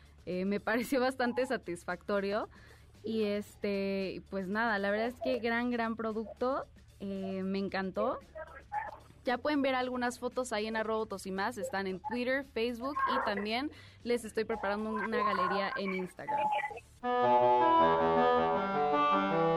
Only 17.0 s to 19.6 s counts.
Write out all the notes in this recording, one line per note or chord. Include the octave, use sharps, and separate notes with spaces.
B3
B2
B2
E4
E2
E2
B3
E2
G3
D3
D4
G3
E3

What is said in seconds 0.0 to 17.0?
me pareció bastante satisfactorio. Y este, pues nada, la verdad es que gran, gran producto. Eh, me encantó. Ya pueden ver algunas fotos ahí en arroba y más. Están en Twitter, Facebook y también les estoy preparando una galería en Instagram.